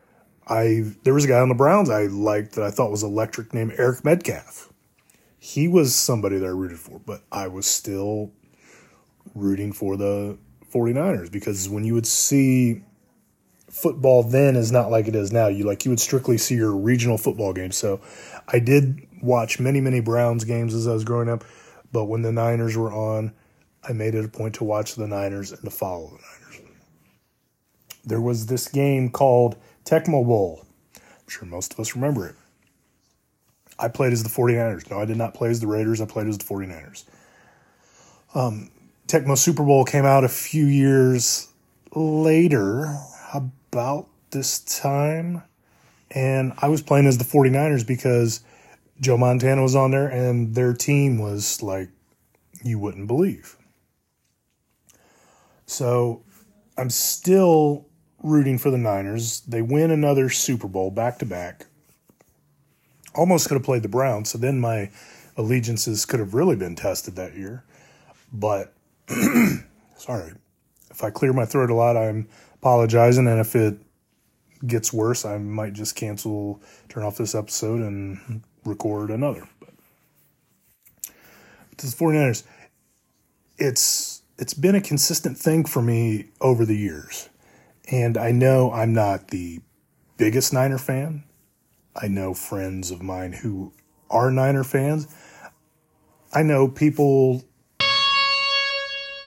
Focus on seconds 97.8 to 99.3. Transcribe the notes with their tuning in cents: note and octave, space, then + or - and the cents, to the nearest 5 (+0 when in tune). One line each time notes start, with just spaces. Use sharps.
C#5 +0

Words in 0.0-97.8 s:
I there was a guy on the Browns I liked that I thought was electric named Eric Metcalf. He was somebody that I rooted for, but I was still rooting for the 49ers because when you would see football then is not like it is now. You like you would strictly see your regional football games. So I did watch many, many Browns games as I was growing up, but when the Niners were on, I made it a point to watch the Niners and to follow the Niners. There was this game called Tecmo Bowl. I'm sure most of us remember it. I played as the 49ers. No, I did not play as the Raiders. I played as the 49ers. Um, Tecmo Super Bowl came out a few years later, about this time. And I was playing as the 49ers because Joe Montana was on there, and their team was like you wouldn't believe. So I'm still rooting for the Niners. They win another Super Bowl back to back. Almost could have played the Browns, so then my allegiances could have really been tested that year. But sorry, if I clear my throat a lot, I'm apologizing. And if it gets worse, I might just cancel, turn off this episode, and record another. But the 49ers, it's it's been a consistent thing for me over the years. And I know I'm not the biggest Niner fan. I know friends of mine who are Niner fans. I know people,